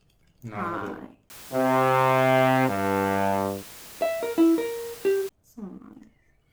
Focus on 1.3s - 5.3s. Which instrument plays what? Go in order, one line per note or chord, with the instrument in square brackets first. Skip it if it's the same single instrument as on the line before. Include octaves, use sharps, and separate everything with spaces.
[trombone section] C3
G2
[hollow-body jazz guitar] E5
A#4
E4
A#4
G4